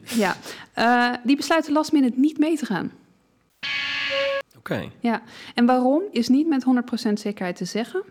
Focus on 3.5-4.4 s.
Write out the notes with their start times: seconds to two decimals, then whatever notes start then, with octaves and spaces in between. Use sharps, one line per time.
3.64 C#4 D4
4.10 C#5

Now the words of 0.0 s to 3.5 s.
Ja, uh, die besluiten last minute niet mee te gaan.